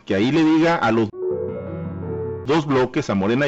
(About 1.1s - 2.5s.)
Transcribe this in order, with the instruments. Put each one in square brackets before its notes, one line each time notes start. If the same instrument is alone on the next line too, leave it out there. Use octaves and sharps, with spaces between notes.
[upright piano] F#4
A4
[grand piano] F#2 [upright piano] B4
[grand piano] F#2
[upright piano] C#5
[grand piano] E3
F#2
[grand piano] B2 [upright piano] A4
[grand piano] B2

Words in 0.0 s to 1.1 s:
que ahí le diga a los